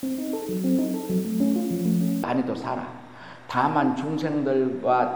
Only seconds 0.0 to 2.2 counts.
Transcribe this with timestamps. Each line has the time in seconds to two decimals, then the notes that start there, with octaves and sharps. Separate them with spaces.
0.03 C4
0.18 D#4
0.33 A4
0.49 F#3
0.64 C4
0.79 D#4
0.94 A4
1.10 F#3
1.25 A3
1.40 C#4
1.56 F4
1.71 F3
1.85 A3
2.01 C#4